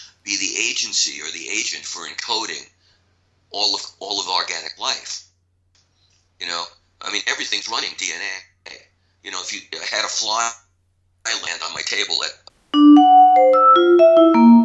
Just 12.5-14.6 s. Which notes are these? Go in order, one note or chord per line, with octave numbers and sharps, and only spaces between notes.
D4
F#5
C5
E6
F4
E5
E4
A#3